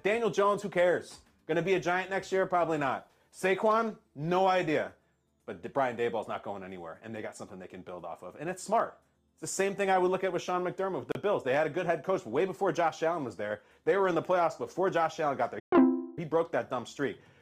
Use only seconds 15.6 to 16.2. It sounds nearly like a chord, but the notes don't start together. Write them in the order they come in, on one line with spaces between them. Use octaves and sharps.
F4 E4 C4